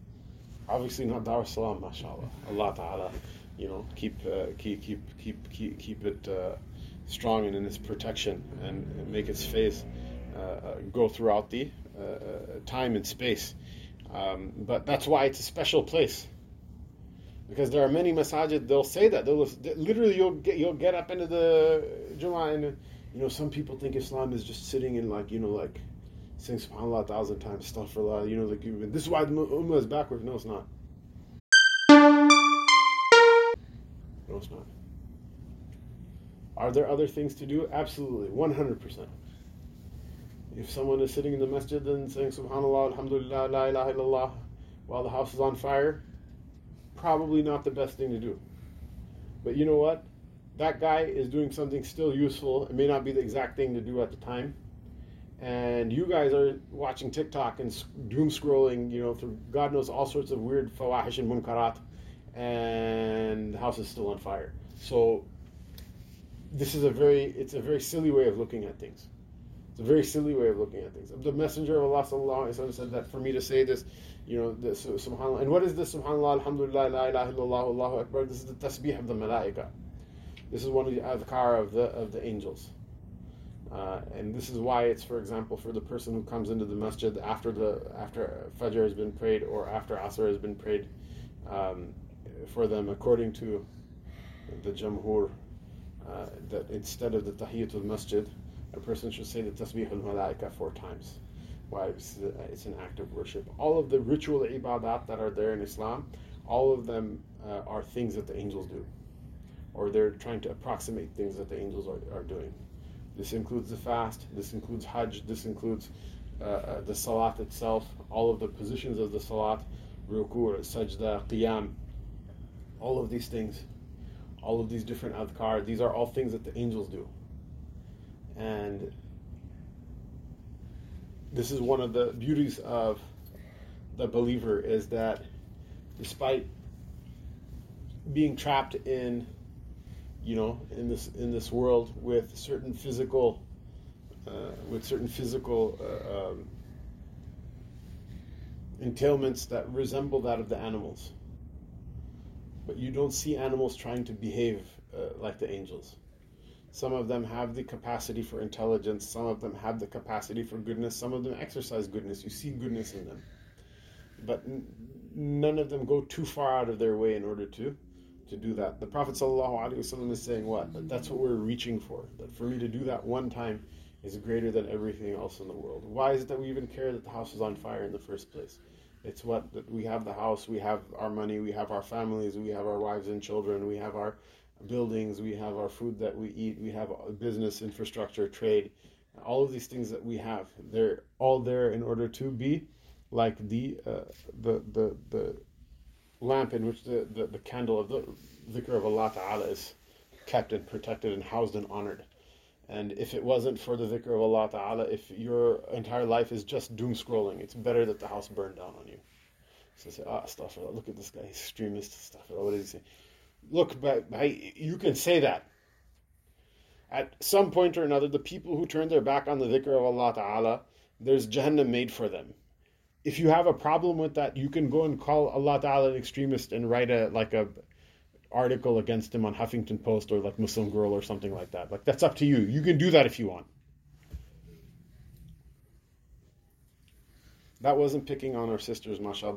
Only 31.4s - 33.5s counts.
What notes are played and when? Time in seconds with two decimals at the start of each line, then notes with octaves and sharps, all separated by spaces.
31.52 G6
31.89 D4
32.30 D6
32.68 C6
33.12 A#4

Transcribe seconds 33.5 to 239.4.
No it's not. Are there other things to do? Absolutely. 100% if someone is sitting in the masjid and saying Subhanallah Alhamdulillah La ilaha illallah while the house is on fire probably not the best thing to do but you know what? That guy is doing something still useful. It may not be the exact thing to do at the time. And you guys are watching TikTok and doom scrolling, you know, through God knows all sorts of weird fawahish and munkarat, and the house is still on fire. So this is a very, it's a very silly way of looking at things. It's a very silly way of looking at things. The Messenger of Allah sallallahu said that for me to say this, you know, this subhanallah. And what is this subhanallah, alhamdulillah, la ilaha illallah, Allahu akbar? This is the tasbih of the malaika. This is one of the adhkar of the of the angels. Uh, and this is why it's, for example, for the person who comes into the masjid after the after Fajr has been prayed or after Asr has been prayed, um, for them according to the Jamhur, uh, that instead of the Tahiyatul Masjid, a person should say the Tasbih al Malaika four times. Why? It's an act of worship. All of the ritual ibadat that are there in Islam, all of them uh, are things that the angels do. Or they're trying to approximate things that the angels are, are doing. This includes the fast, this includes Hajj, this includes uh, uh, the Salat itself, all of the positions of the Salat, Ruku, Sajda, Qiyam, all of these things, all of these different adhkar, these are all things that the angels do. And this is one of the beauties of the believer is that despite being trapped in you know in this in this world with certain physical uh, with certain physical uh, um, entailments that resemble that of the animals. But you don't see animals trying to behave uh, like the angels some of them have the capacity for intelligence. Some of them have the capacity for goodness. Some of them exercise goodness. You see goodness in them. But n- none of them go too far out of their way in order to, to do that. The Prophet ﷺ is saying what? That that's what we're reaching for. That for me to do that one time is greater than everything else in the world. Why is it that we even care that the house is on fire in the first place? It's what that we have the house, we have our money, we have our families, we have our wives and children, we have our buildings, we have our food that we eat, we have business infrastructure, trade, all of these things that we have. They're all there in order to be like the uh, the the the lamp in which the, the, the candle of the dhikr of Allah Ta'ala is kept and protected and housed and honored. And if it wasn't for the dhikr of Allah Ta'ala, if your entire life is just doom scrolling, it's better that the house burned down on you. So say, ah, stuff. Look at this guy, extremist stuff. What did he say? Look, but, you can say that. At some point or another, the people who turn their back on the dhikr of Allah Ta'ala, there's Jahannam made for them. If you have a problem with that, you can go and call Allah Ta'ala an extremist and write a like a article against him on Huffington Post or like Muslim Girl or something like that. Like that's up to you. You can do that if you want. That wasn't picking on our sisters, mashallah.